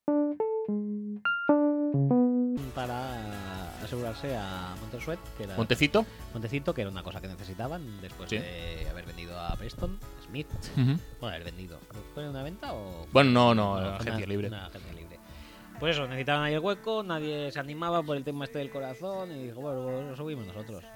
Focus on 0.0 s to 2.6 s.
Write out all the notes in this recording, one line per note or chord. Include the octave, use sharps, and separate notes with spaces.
D4
A4
G#3
F6
D4
C#3
B3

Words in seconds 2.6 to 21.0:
para asegurarse a Montesuet, que era Montecito. Montecito, que era una cosa que necesitaban después Sí. de haber vendido a Preston Smith. Bueno, haber vendido. ¿Fue una venta o.? Bueno, no, no, agencia libre. una agencia libre. Pues eso, necesitaban ahí el hueco, nadie se animaba por el tema este del corazón y dijo, bueno, pues lo subimos nosotros.